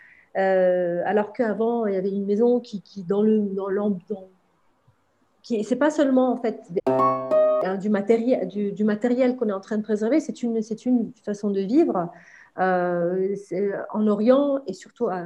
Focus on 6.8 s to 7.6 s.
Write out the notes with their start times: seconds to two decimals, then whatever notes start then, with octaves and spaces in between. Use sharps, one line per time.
6.86 C3
6.99 C#6
7.31 D#5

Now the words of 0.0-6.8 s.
euh, alors qu'avant, il y avait une maison qui, dans le dans qui c'est pas seulement en fait